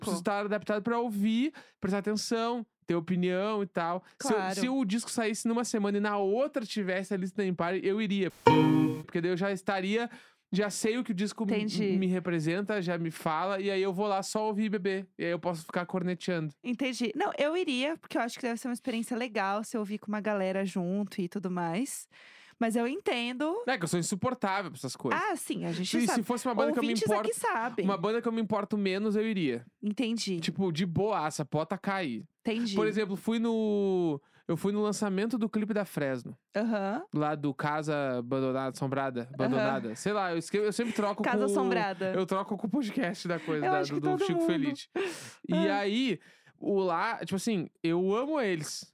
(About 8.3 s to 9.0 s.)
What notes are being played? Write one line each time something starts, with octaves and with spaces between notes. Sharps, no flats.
C3 D#3 A#4